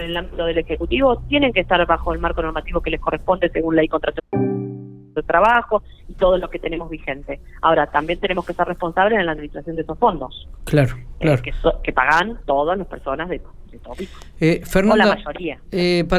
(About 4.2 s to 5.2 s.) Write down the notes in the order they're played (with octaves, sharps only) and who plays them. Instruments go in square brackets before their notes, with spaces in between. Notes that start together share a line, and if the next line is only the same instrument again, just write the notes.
[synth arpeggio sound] B2 G3 C4 D4 G4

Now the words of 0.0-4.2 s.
el ámbito del Ejecutivo tienen que estar bajo el marco normativo que les corresponde según la ley contrato